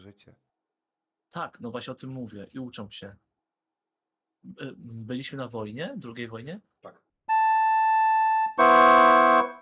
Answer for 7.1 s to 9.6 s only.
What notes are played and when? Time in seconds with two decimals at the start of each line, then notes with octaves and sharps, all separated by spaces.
7.29 A5
8.58 B3 E4 C5 C#6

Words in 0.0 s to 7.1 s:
życie? Tak, no właśnie o tym mówię i uczą się. By- Byliśmy na wojnie, drugiej wojnie? Tak,